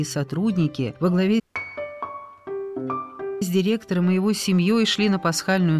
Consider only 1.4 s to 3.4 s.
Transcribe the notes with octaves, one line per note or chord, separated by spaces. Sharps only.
C#7
D5
C#6
G4
C3
D6
G4